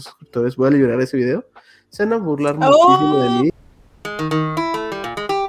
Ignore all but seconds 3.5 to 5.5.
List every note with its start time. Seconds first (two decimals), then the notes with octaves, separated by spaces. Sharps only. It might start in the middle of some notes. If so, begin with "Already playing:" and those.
4.05 G#3
4.19 D#3
4.31 D#3
4.57 E4
4.74 A3
4.92 G3
5.04 A#2
5.17 G#3
5.29 G4